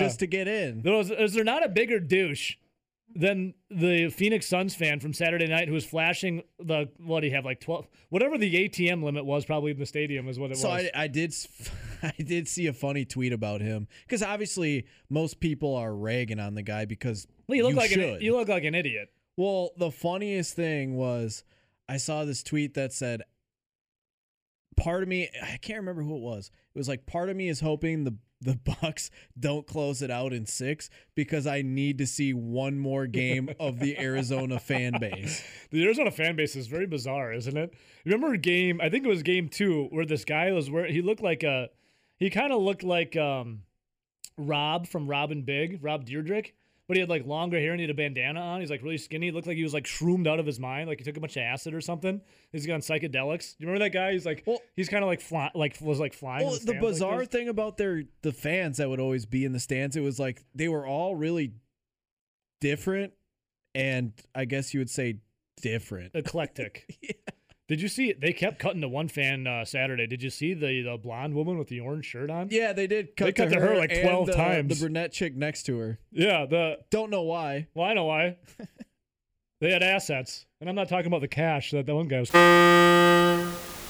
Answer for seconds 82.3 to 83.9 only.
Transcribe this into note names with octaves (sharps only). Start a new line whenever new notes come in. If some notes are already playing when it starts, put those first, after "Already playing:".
F3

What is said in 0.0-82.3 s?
just to get in. There was, is there not a bigger douche than the Phoenix Suns fan from Saturday night who was flashing the what do you have like twelve whatever the ATM limit was probably in the stadium is what it So was. I, I did I did see a funny tweet about him because obviously most people are ragging on the guy because well, you look like should. an, you look like an idiot. Well, the funniest thing was I saw this tweet that said, "Part of me, I can't remember who it was. It was like part of me is hoping the the Bucks don't close it out in six because I need to see one more game of the Arizona fan base." The Arizona fan base is very bizarre, isn't it? Remember a game? I think it was game two where this guy was where he looked like a he kind of looked like um Rob from Robin Big, Rob Deirdrick. But he had like longer hair and he had a bandana on. He's like really skinny. He looked like he was like shroomed out of his mind, like he took a bunch of acid or something. He's on psychedelics. Do you remember that guy? He's like, Well- he's kind of like fly, like was like flying. Well, the like bizarre this. thing about their the fans that would always be in the stands, it was like they were all really different, and I guess you would say different. eclectic. Did you see? They kept cutting to one fan uh, Saturday. Did you see the the blonde woman with the orange shirt on? Yeah, they did cut, They cut to, to her like and 12 the- times. The brunette chick next to her. Yeah, the Don't know why. Well, I know why. they had assets, and I'm not talking about the cash that that one guy was